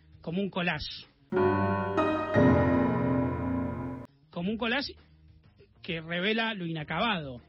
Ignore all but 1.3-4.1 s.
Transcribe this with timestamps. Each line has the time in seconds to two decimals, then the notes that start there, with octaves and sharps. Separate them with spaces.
1.32 G2 F#3
1.97 D#4 D#5 D#6
2.34 F1 F2 A#2 D4 G#4 A#6